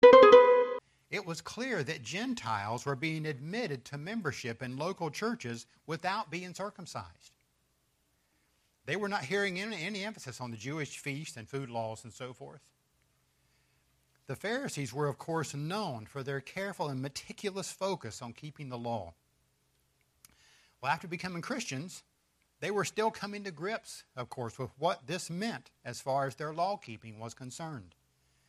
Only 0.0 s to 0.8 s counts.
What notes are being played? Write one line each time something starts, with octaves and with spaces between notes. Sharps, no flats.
B4
C5
G#4
B4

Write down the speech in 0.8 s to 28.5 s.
It was clear that Gentiles were being admitted to membership in local churches without being circumcised. They were not hearing any, any emphasis on the Jewish feast and food laws and so forth. The Pharisees were, of course, known for their careful and meticulous focus on keeping the law. Well, after becoming Christians, they were still coming to grips, of course, with what this meant as far as their law keeping was concerned.